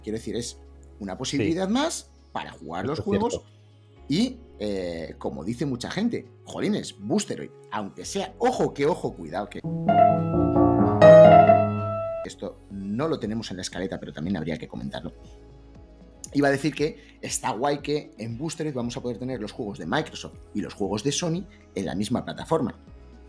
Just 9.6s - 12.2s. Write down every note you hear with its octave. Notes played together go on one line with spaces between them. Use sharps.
E3
G#2 F5
E5
E3
A#1
A#1
G#2
E3 D#5
G#2 F5
E5
F5
G#2 E5